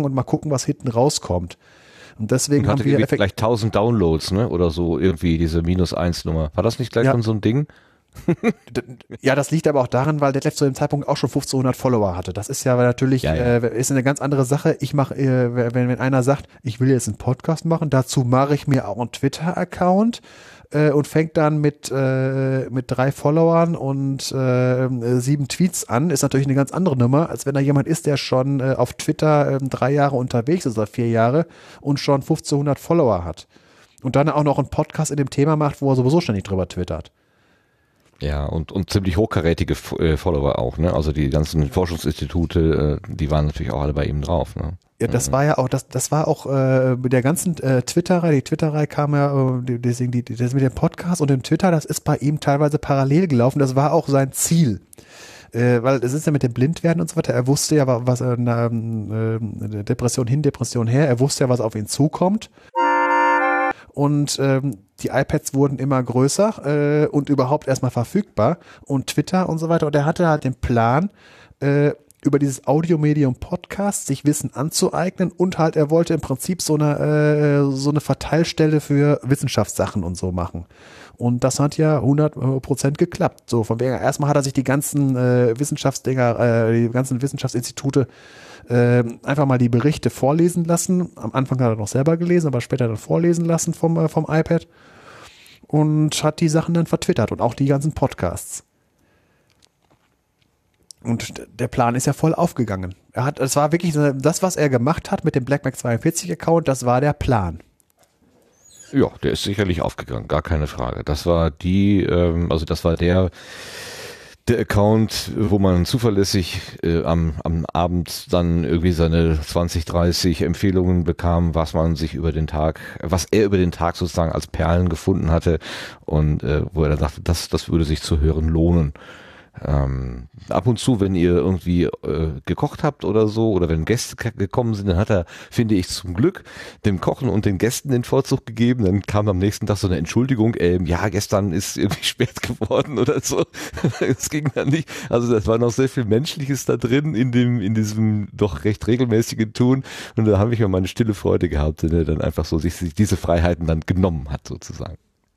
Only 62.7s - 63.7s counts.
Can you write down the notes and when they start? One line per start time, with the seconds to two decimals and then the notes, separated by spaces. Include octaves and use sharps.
62.75 D4 F4 C5 A#5
63.08 A#5
63.41 G5